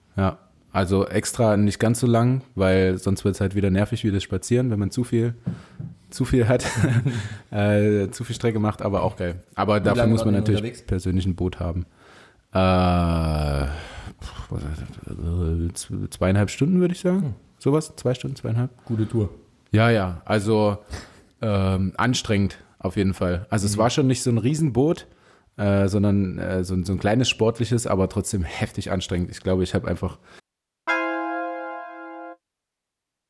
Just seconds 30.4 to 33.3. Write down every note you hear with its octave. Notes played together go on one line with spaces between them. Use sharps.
E4 C5 F5 G#5